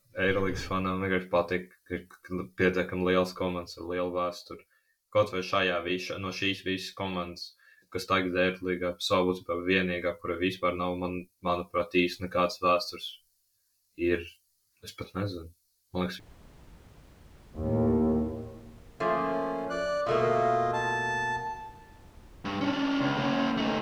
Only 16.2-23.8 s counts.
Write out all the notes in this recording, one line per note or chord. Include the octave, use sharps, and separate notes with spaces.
D#2 A2
F3 A3 A#3 C#4
D5 F#6
B2 A3 A#3 F4 D#5
A5
G2
C#4 D4
C#2
A#3 C#4
A3 D#4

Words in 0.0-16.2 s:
Eirolandes fanām vienkārši patīk, ka ir pietiekami liels komandas ar lielu vēsturi. Kaut vai šajā visā, no šīs visas komandas, kas tagad ir Eirolandā, savu būtībā vienīgā, kura vispār nav, man, manuprāt, īsti nekāds vēstures, ir, es pat nezinu, man liekas,